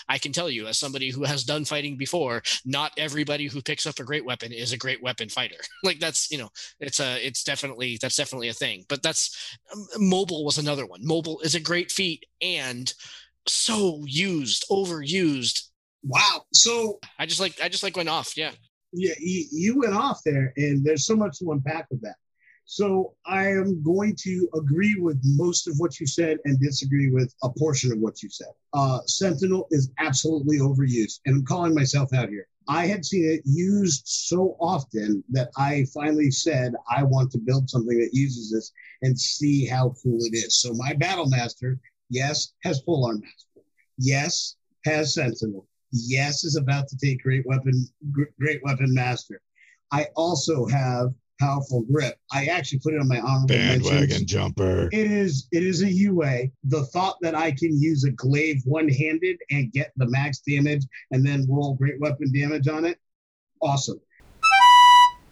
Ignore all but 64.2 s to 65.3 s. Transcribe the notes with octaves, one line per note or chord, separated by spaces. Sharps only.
E6
G5
B5